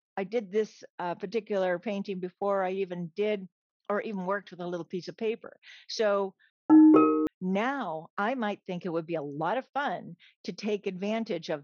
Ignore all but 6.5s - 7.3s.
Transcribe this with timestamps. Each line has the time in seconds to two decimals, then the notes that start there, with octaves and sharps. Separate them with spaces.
6.70 D#4
6.94 G4 A#4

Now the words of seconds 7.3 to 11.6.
now I might think it would be a lot of fun to take advantage of